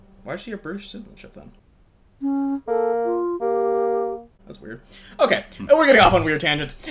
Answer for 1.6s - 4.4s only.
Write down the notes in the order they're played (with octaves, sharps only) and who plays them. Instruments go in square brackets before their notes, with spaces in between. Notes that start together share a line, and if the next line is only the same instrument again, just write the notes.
[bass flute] C#4
[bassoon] A#3 [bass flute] A4
[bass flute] F4
[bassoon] A#3 [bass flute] G4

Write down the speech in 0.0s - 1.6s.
Why is she a British citizenship then?